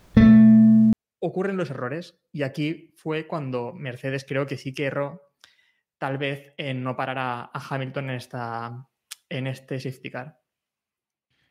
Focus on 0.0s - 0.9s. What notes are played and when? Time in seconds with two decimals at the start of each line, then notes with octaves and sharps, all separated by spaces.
0.16 B2 A3